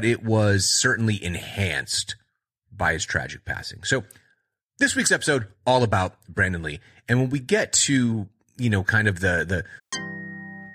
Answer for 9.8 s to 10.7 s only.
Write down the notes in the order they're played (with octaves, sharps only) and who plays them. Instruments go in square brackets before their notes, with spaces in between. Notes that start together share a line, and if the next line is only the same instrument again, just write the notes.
[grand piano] G2 E3 G3 [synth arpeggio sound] C6 G6 [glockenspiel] A#6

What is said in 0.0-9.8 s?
it was certainly enhanced by his tragic passing. So this week's episode all about Brandon Lee. And when we get to, you know, kind of the the